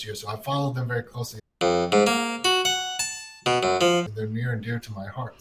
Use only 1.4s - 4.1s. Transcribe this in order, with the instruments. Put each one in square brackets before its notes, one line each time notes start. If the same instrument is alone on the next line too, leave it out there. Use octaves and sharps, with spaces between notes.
[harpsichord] F2
G#2
A#3
F#4
F#5
A5
B2
F#2
F3